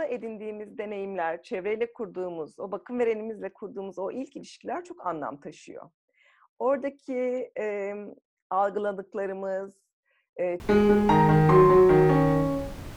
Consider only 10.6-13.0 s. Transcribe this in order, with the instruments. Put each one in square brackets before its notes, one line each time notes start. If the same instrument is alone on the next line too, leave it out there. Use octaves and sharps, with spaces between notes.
[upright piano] G#3
G#3
D#3 A#5
D#3
F#3 C6
F#3
D#3
C#4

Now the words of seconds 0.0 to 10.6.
edindiğimiz deneyimler, çevreyle kurduğumuz, o bakım verenimizle kurduğumuz o ilk ilişkiler çok anlam taşıyor. Oradaki e, algıladıklarımız, e,